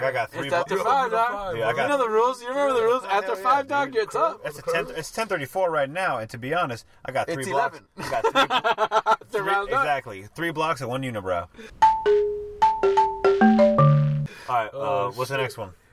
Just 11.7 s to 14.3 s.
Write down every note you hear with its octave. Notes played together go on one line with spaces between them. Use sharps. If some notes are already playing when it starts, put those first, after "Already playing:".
A5
G#4
A5
G4
A5
G4
A3
D5
D3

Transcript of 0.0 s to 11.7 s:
I got three. It's after five, over dog. five, Yeah, I you got- know the rules. You remember the rules? After five, yeah, dog, you're tough. It's a. It's ten thirty four right now, and to be honest, I got three It's blocks. 11. I got three, After three- round up. exactly three blocks and one unibrow.